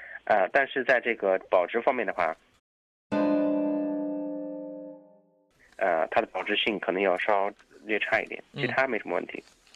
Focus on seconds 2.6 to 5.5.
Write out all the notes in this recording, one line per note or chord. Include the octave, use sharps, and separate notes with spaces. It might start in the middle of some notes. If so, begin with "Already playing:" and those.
F3 G3 G#3 D4 B4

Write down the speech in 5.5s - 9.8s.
呃，它的保值性可能要稍略差一点，其他没什么问题。